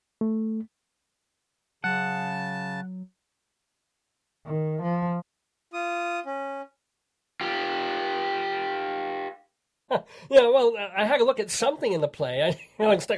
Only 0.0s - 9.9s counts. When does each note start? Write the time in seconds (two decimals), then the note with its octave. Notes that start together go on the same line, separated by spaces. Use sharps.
0.21 A3
1.84 C#3 F#3 F#5 A5
4.46 D#3
4.82 F3
5.73 F4 D#6
6.26 C#4
7.41 F4 G4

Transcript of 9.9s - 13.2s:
Yeah, well, I had to look at something in the play, I, you know, instead